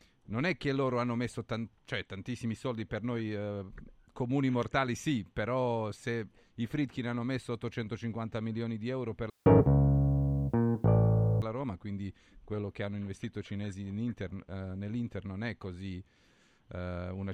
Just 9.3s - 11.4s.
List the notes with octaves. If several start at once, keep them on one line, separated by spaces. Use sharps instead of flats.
A1 F#2 D#3 A3 C#4 A#4
C#2
A#2
A1 D5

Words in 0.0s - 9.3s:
non è che loro hanno messo tan- cioè, tantissimi soldi per noi eh, comuni mortali, sì, però se i Fritkin hanno messo 850 milioni di euro per